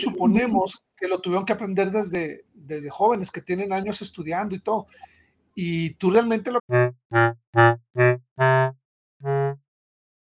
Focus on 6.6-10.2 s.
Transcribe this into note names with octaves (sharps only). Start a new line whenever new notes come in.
B2
A#2
A#2
B2
C3
C#3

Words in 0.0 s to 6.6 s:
suponemos que lo tuvieron que aprender desde, desde jóvenes, que tienen años estudiando y todo y tú realmente lo